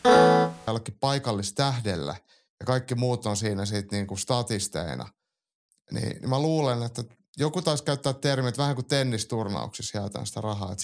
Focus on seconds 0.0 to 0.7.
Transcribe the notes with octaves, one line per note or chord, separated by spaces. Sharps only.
E3 A3 B3 C#4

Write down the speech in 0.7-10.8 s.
jollekin paikallistähdelle ja kaikki muut on siinä sitten niinku statisteina. Niin, niin mä luulen, että joku taisi käyttää termiä, että vähän kuin tennisturnauksissa jaetaan sitä rahaa, että